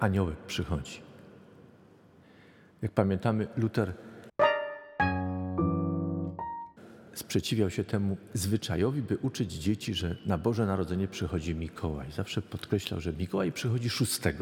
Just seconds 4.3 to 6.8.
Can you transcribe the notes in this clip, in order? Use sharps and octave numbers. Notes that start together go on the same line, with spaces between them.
D5 D#5 A#5
F#2 G#5
F#2 E3 D6
A#5